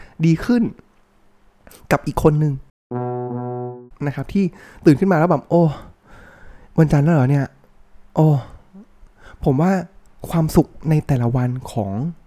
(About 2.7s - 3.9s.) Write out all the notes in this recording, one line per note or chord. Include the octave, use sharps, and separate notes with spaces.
B2
B2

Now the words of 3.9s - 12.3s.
นะครับ ที่ตื่นขึ้นมาแล้วแบบโอ้วันจันทร์แล้วเหรอเนี่ยโอ้ผมว่าความสุขในแต่ละวันของ